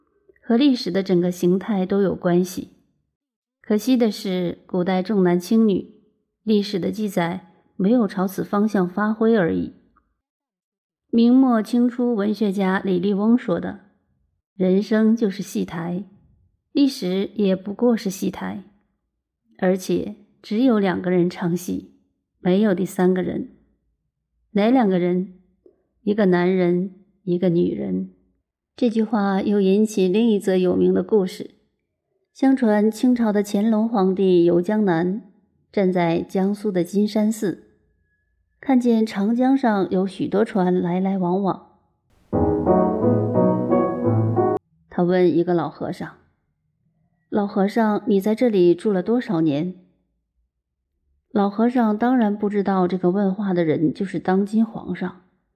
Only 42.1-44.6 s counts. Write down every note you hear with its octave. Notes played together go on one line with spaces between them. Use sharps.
E2 D#3 G#3
F#3 A3 D#4 F#4 C#5
A2 G#3 B3 E4
B2 F#3 B3 D#4
E3 B3 F#4 C#5
A2 E3 B3
G#3 D#4 F#4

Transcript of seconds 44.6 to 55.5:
他问一个老和尚。老和尚，你在这里住了多少年？老和尚当然不知道这个问话的人就是当今皇上。